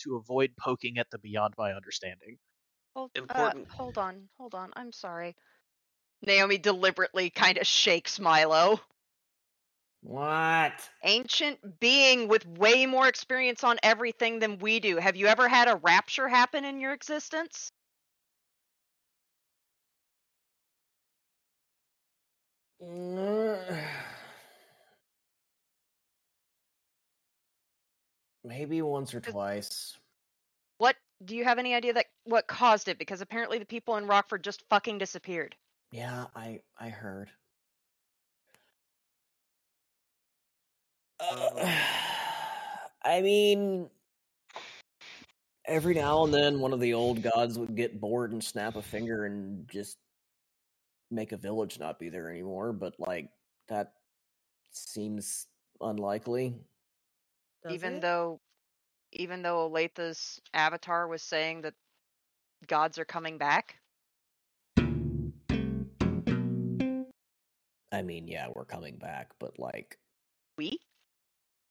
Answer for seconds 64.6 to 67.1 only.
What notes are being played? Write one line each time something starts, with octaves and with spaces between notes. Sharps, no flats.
D2 A#2 C#3 E3
C2 C3 G3 A3
E1 F2 F#3 G#3
B2 F#3 A#3
C4